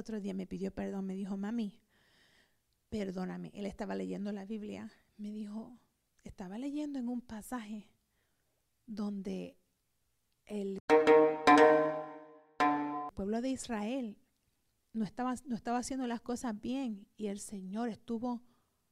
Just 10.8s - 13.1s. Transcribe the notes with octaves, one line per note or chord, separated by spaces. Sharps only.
D#3
D#3
D3
D#3
D3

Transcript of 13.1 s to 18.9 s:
pueblo de Israel no estaba, no estaba haciendo las cosas bien y el Señor estuvo